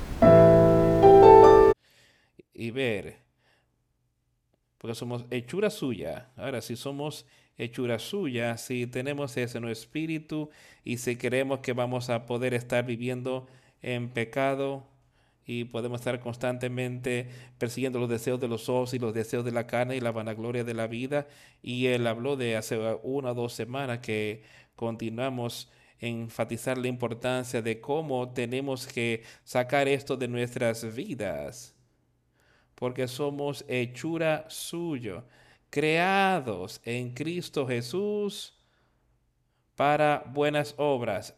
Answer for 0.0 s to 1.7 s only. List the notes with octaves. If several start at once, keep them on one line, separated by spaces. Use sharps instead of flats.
A2 E3 G3 E4 E5
G4 G5
A4 A5
D5 D6